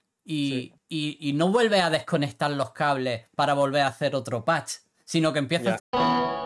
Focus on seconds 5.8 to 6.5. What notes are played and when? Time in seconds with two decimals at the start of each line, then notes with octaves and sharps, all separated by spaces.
5.93 B3
5.97 C#4
6.00 E3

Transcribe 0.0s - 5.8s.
y, no vuelves a desconectar los cables para volver a hacer otro patch, sino que empiezas